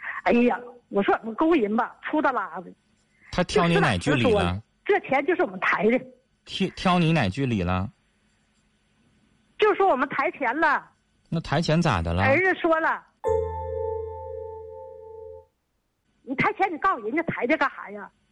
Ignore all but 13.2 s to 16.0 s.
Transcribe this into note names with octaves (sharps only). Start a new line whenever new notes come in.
E2 A4 A#4 C5 A5